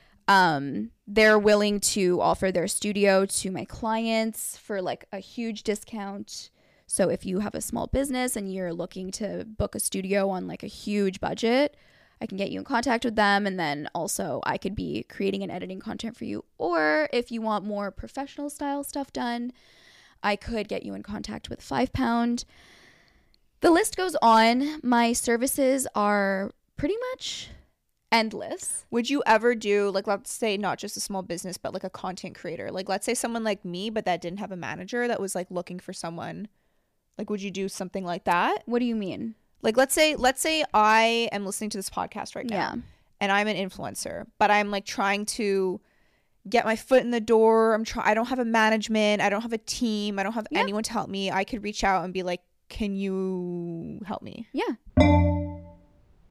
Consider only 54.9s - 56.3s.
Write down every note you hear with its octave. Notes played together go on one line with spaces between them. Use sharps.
F2 D4